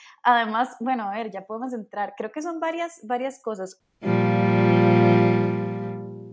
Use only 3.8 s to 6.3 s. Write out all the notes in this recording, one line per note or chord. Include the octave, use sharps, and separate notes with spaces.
A#2 F3 G3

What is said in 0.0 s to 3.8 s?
Además, bueno, a ver, ya podemos entrar. Creo que son varias, varias cosas.